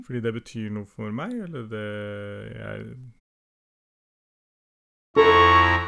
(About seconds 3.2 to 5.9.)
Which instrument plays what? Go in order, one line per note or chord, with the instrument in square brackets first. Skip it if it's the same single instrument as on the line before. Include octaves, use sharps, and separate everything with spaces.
[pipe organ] F2 E4 A#5 [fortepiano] A4 [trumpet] C#6